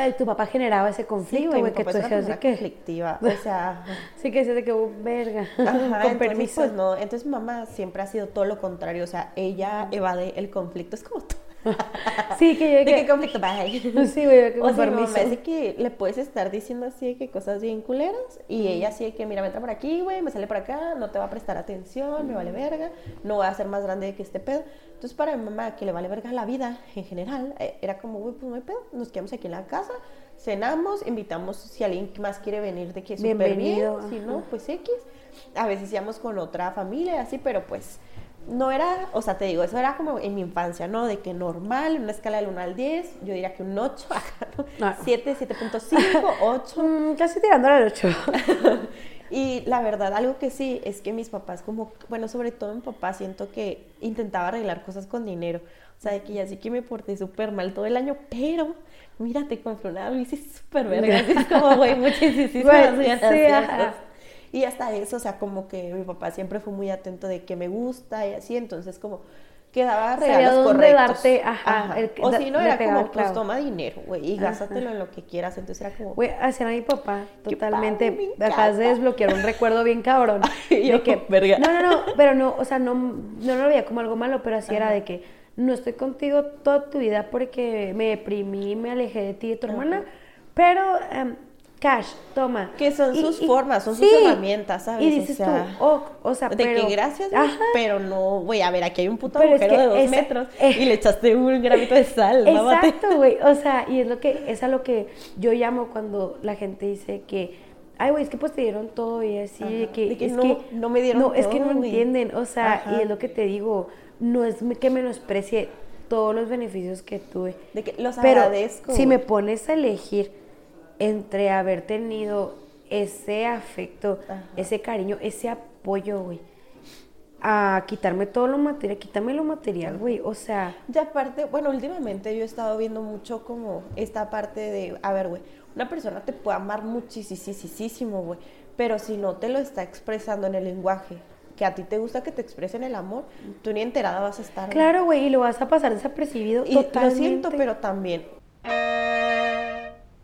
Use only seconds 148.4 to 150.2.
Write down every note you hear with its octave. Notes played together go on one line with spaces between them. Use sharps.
A#3 D#5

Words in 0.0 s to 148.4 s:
Ay, tu papá generaba ese Sí, conflicto, güey, mi que tú decías de que... conflictiva, o sea... Sí, que decías de que, oh, verga, Ajá, con entonces, permiso. Pues no, entonces mamá siempre ha sido todo lo contrario, o sea, ella evade el conflicto, es como tú. Sí, que yo ¿De qué que... conflicto? Bye. Sí, güey, que O sea, es de que le puedes estar diciendo así de que cosas bien culeras y ella así de que, mira, me entra por aquí, güey, me sale por acá, no te va a prestar atención, me vale verga, no voy a ser más grande que este pedo. Entonces, para mi mamá, que le vale verga la vida en general, eh, era como, güey, pues no hay pedo, nos quedamos aquí en la casa, cenamos, invitamos si alguien más quiere venir de que súper bien, si no, pues X. A veces íbamos con otra familia, así, pero pues no era, o sea, te digo, eso era como en mi infancia, ¿no? De que normal, en una escala del 1 al 10, yo diría que un 8, ajá, ¿no? No. 7, 7.5, 8. Mm, casi tirando al 8. Y la verdad, algo que sí es que mis papás, como, bueno, sobre todo mi papá, siento que intentaba arreglar cosas con dinero. O sea, de que ya sí que me porté súper mal todo el año, pero mira, te compré una bici súper verga. Es como, güey, muchísimas gracias. Ajá. Y hasta eso, o sea, como que mi papá siempre fue muy atento de que me gusta y así, entonces como quedaba Sabía regalos dónde correctos. darte, ajá, el que- o si no, era pegaba como, el pues toma dinero, güey, y Ajá. gástatelo en lo que quieras. Entonces era como, Güey, así era mi papá, totalmente. Acabas de desbloquear un recuerdo bien cabrón. Ay, yo, de que, verga. No, no, no, pero no, o sea, no, no lo veía como algo malo, pero así era de que no estoy contigo toda tu vida porque me deprimí, me alejé de ti y de tu hermana, pero em, cash, toma. Que son Y- sus y- formas, son sus herramientas, ¿sabes? Y O dices sea, tú, oh, o sea, de pero, que gracias, Ajá. pero no, güey, a ver, aquí hay un puto Pero es agujero que de dos esa- metros eh. y le echaste un gramito de sal. Exacto, güey. O sea, y es lo que, es a lo que yo llamo cuando la gente dice que, ay, güey, es que pues te dieron todo y así, de que, de que es no- que no me dieron No, es que todo, no entienden, o sea, Ajá. y es lo que te digo, no es que menosprecie todos los beneficios que tuve. De que los Pero agradezco. si me pones a elegir entre haber tenido ese afecto, Ajá. ese cariño, ese apoyo, güey, a quitarme todo lo material, quítame lo material, güey, o sea... Y aparte, bueno, últimamente yo he estado viendo mucho como esta parte de, a ver, güey, una persona te puede amar muchísimo, güey, pero si no te lo está expresando en el lenguaje que a ti te gusta que te expresen el amor, tú ni enterada vas a estar. Claro, güey, y lo vas a pasar desapercibido Y totalmente. lo siento, pero también